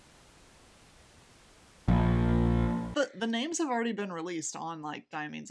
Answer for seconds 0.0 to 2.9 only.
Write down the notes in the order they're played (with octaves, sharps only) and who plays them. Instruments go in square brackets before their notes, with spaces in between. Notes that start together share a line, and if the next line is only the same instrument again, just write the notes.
[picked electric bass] A#1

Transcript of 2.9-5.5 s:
the the names have already been released on like Diamine's